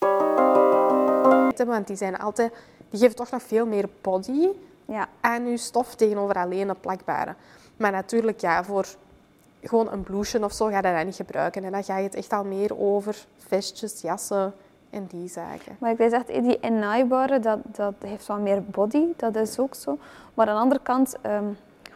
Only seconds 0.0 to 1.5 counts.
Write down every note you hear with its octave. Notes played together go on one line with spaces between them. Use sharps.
G3 C#5
D#4
C4 F5
G3
G3
C4
D#4
C4
F5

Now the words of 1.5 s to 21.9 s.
te hebben. Want die, zijn altijd, die geven toch nog veel meer body Ja. aan je stof tegenover alleen een plakbare. Maar natuurlijk, ja, voor gewoon een blouseje of zo ga je dat niet gebruiken. En dan ga je het echt al meer over vestjes, jassen en die zaken. Maar ik weet echt, die innaaibare, dat, dat heeft wat meer body, dat is ook zo. Maar aan de andere kant, ehm,